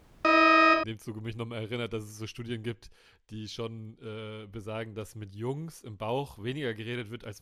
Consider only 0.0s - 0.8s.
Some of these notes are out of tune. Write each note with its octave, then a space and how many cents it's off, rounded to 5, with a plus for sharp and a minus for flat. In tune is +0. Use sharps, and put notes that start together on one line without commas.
E4 -30 D#5 +0